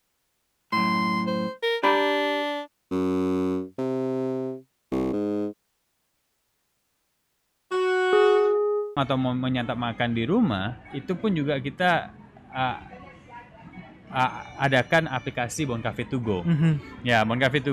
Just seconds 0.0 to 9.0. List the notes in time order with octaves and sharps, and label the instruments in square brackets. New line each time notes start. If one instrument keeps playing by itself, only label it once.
[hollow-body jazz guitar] F#2 A2 [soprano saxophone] C6
[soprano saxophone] C5
A#4
[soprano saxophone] D4 [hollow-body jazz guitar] G4 A#5 B5
[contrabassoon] F#2
C3
C2
G#2
[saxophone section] F#4
[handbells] G#4